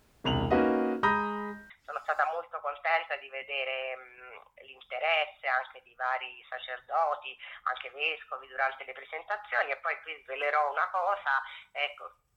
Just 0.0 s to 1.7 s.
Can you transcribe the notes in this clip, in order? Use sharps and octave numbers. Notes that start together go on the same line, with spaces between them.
E1 C2 F7 F#7
A#3 C#4 D#4 F#4 B4 D#5
G#3 A#5 B5 D#6 G6 A#6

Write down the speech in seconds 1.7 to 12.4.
sono stata molto contenta di vedere mh, l'interesse anche di vari sacerdoti, anche vescovi durante le presentazioni e poi qui svelerò una cosa, ecco,